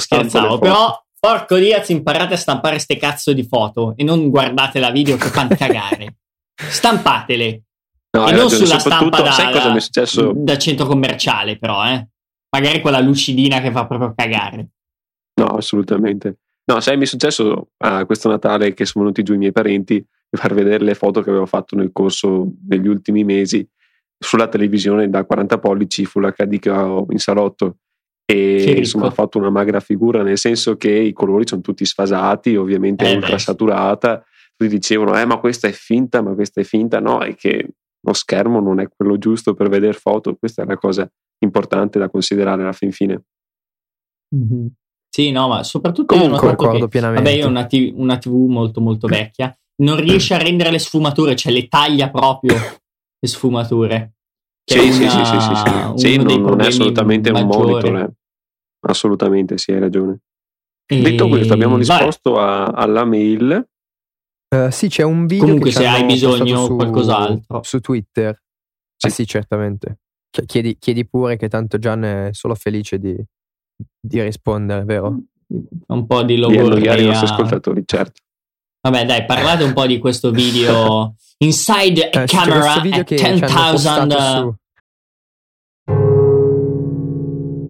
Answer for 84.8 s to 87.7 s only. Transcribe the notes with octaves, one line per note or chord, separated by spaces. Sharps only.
C#2 G#2 D#3 G3 A3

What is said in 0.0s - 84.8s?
scherzavo però porco Diaz imparate a stampare ste cazzo di foto e non guardate la video che fanno cagare. Stampatele. No, e non ragione, sulla stampa da, da, da, centro commerciale, però, eh. Magari quella lucidina che fa proprio cagare. No, assolutamente. No, sai, mi è successo a questo Natale che sono venuti giù i miei parenti di far vedere le foto che avevo fatto nel corso degli ultimi mesi sulla televisione da 40 pollici Full HD che ho in salotto e insomma ha fatto una magra figura nel senso che i colori sono tutti sfasati ovviamente eh ultra saturata. Tutti dicevano eh ma questa è finta ma questa è finta. No è che lo schermo non è quello giusto per vedere foto. Questa è una cosa importante da considerare alla fin fine. Mm-hmm. sì no ma soprattutto Comunque, io concordo che, pienamente. vabbè io ho una, t- una tv molto molto vecchia non riesce a rendere le sfumature cioè le taglia proprio le sfumature sì, una, sì, sì, sì, sì, sì. non, non, è assolutamente maggiori. un monitor. Eh. Assolutamente, sì, hai ragione. E... Detto questo, abbiamo risposto a, alla mail. Uh, sì, c'è un video. Comunque, se hai bisogno su, qualcos'altro su Twitter. Sì, ah, sì certamente. Chiedi, chiedi, pure che tanto Gian è solo felice di, di rispondere, vero? Un po' di logorrea. Di i nostri ascoltatori, certo. Vabbè, dai, parlate un po' di questo video Inside a eh, camera at 10,000